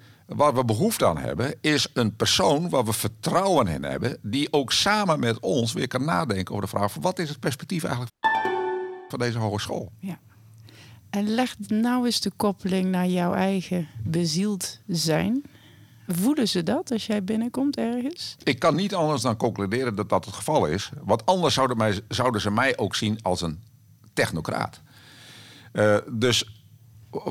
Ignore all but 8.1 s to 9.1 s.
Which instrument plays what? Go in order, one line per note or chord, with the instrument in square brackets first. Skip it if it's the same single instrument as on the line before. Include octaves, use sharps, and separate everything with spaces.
[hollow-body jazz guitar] A5
G5
F#4